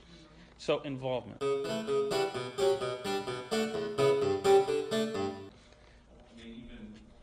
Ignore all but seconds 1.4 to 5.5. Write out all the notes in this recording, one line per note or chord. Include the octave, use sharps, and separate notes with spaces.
C#3
E3 A3
C#3
E3 G3 D4 F#4
B2
F#3 C#4 G4
B2
G3 D4
B2
A3 D4 F#4
E2
C#3 E3 B3
G2
D3 G3 C#4 G4
D3
A3 D4
G2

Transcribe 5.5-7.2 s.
I mean, even,